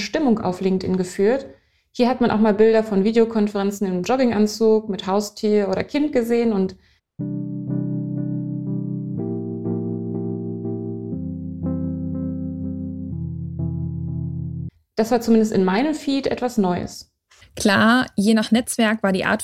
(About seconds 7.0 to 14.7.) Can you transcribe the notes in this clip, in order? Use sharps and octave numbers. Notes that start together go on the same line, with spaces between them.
C3 E3 G3 D4
C3 E3 G3 D4
C3 E3 G3 D4
C3 E3 G3 D4
A2 F3 A#3 E4 G4
A2 F3 A#3 E4 G4
A2 F3 A#3 E4 G4
A2 F3 A#3 E4 G4
F2 E3 G3 C4
F2 E3 G3 C4
F2 E3 G3 C4
F2 E3 G3 C4
F2 C3 E3
F2 C3 E3
F2 C3 E3